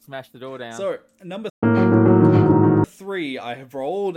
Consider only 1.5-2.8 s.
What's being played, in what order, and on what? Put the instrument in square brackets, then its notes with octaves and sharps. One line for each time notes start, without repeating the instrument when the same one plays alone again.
[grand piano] A2 A#3
F#3
A2
F#3
D#3
G#2
G#2
D#3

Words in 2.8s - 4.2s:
three, I have rolled,